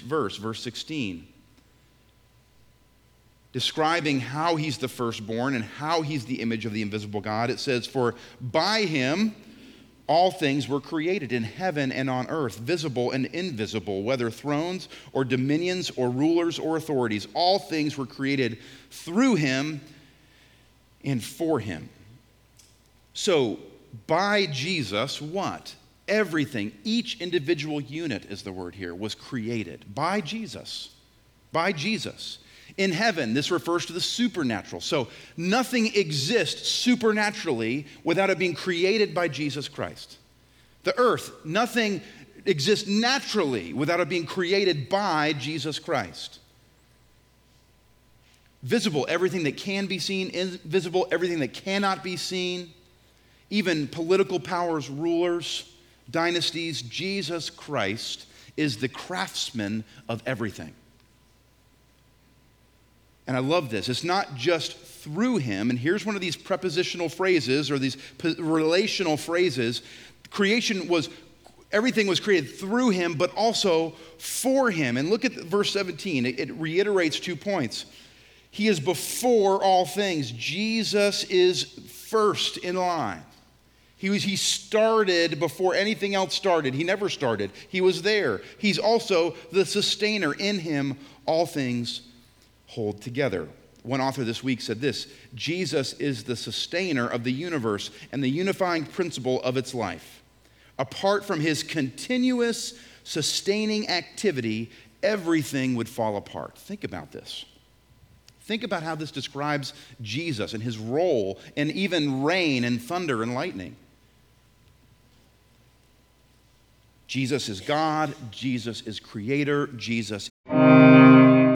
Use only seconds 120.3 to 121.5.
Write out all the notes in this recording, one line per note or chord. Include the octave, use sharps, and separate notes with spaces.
C3 D#3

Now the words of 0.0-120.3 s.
verse, verse 16 describing how he's the firstborn and how he's the image of the invisible God. It says, For by him all things were created in heaven and on earth, visible and invisible, whether thrones or dominions or rulers or authorities. All things were created through him and for him. So, by Jesus, what? Everything, each individual unit is the word here, was created by Jesus. By Jesus. In heaven, this refers to the supernatural. So nothing exists supernaturally without it being created by Jesus Christ. The earth, nothing exists naturally without it being created by Jesus Christ. Visible, everything that can be seen, invisible, everything that cannot be seen, even political powers, rulers, dynasties, Jesus Christ is the craftsman of everything. And I love this. It's not just through him. And here's one of these prepositional phrases or these relational phrases. Creation was, everything was created through him, but also for him. And look at verse 17. It, it reiterates two points. He is before all things. Jesus is first in line. He, was, he started before anything else started. He never started. He was there. He's also the sustainer. In him, all things hold together. One author this week said this Jesus is the sustainer of the universe and the unifying principle of its life. Apart from his continuous sustaining activity, everything would fall apart. Think about this. Think about how this describes Jesus and his role in even rain and thunder and lightning. Jesus is God, Jesus is creator, Jesus